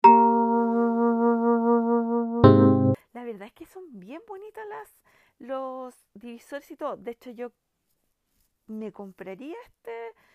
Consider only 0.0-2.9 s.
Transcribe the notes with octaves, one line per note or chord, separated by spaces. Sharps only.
A#3 G4 A#5
G#2 C3 C4